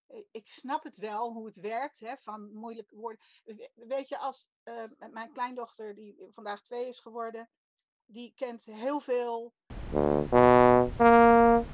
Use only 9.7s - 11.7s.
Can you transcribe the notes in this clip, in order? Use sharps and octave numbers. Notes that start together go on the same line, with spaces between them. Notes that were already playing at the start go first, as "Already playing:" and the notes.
D2
B2
A#3